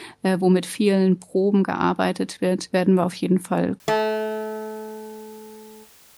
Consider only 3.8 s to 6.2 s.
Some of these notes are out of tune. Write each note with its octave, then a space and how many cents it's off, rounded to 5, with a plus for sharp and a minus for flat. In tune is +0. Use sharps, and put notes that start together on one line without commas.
A3 -25